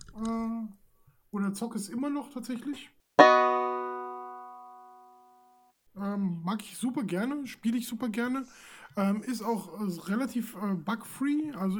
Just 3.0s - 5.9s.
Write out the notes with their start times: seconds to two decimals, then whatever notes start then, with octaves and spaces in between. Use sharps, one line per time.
3.19 B3 F#4 D#5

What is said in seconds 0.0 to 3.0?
Äh, oder zocke es immer noch tatsächlich.